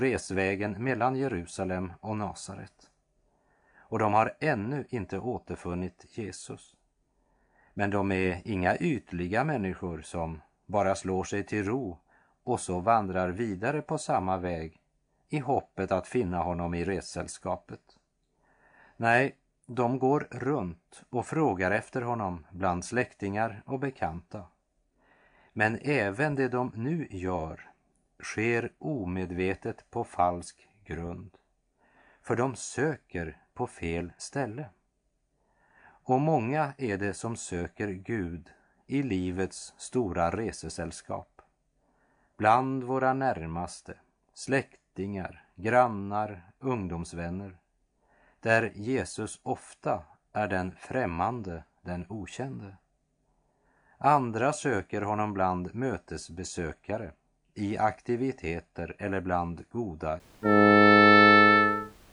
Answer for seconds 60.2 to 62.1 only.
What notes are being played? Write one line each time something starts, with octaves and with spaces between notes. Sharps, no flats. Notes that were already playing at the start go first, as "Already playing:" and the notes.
G#2 A4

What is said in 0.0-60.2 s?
resvägen mellan Jerusalem och Nasaret. Och de har ännu inte återfunnit Jesus. Men de är inga ytliga människor som bara slår sig till ro och så vandrar vidare på samma väg i hoppet att finna honom i ressällskapet. Nej, de går runt och frågar efter honom bland släktingar och bekanta. Men även det de nu gör sker omedvetet på falsk grund. För de söker på fel ställe. Och många är det som söker Gud i livets stora resesällskap. Bland våra närmaste, släktingar, grannar, ungdomsvänner. Där Jesus ofta är den främmande, den okände. Andra söker honom bland mötesbesökare, i aktiviteter eller bland goda